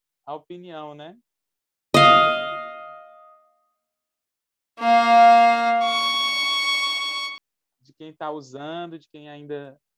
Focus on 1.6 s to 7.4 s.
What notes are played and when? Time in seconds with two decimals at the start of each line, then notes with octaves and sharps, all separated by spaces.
1.94 D#5 F5
4.80 A#3 F5
5.85 C#6